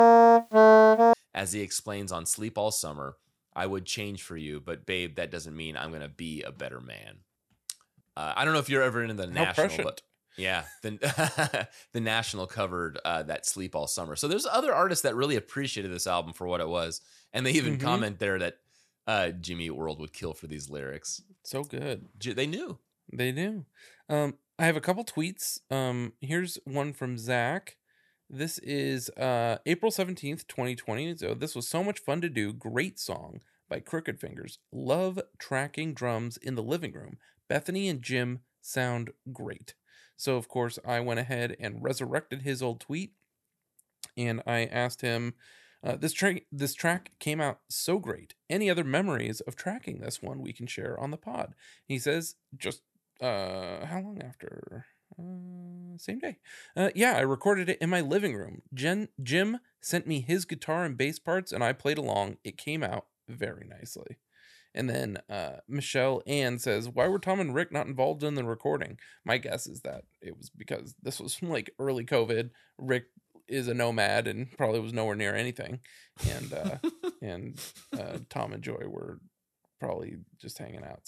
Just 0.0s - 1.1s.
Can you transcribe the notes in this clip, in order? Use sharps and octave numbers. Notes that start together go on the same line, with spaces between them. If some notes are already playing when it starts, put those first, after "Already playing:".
Already playing: A#3
A3
A#3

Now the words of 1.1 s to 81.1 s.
as he explains on Sleep All Summer. I would change for you, but babe, that doesn't mean I'm going to be a better man. Uh, I don't know if you're ever into the How national, prescient. but yeah, the the National covered uh, that "Sleep All Summer." So there's other artists that really appreciated this album for what it was, and they even Mhm. comment there that uh, Jimmy World would kill for these lyrics. so good. They knew. They do. Um, I have a couple tweets. Um, here's one from Zach. This is uh, April 17th, 2020. So this was so much fun to do. Great song by Crooked Fingers. Love tracking drums in the living room. Bethany and Jim sound great. So, of course, I went ahead and resurrected his old tweet and I asked him, uh, this track this track came out so great. Any other memories of tracking this one we can share on the pod? He says, just uh, how long after? Uh, same day. Uh, yeah, I recorded it in my living room. Jen Jim sent me his guitar and bass parts, and I played along. It came out very nicely. And then uh, Michelle Ann says, "Why were Tom and Rick not involved in the recording?" My guess is that it was because this was like early COVID. Rick is a nomad and probably was nowhere near anything, and uh, and uh, Tom and Joy were probably just hanging out.